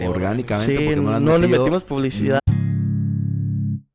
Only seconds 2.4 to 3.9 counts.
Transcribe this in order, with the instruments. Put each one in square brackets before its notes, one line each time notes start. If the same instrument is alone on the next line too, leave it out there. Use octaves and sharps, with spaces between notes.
[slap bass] G#2 C#3 F3 G#3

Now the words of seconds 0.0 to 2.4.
YouTube, orgánicamente, Sí, porque no, no le metimos publicidad.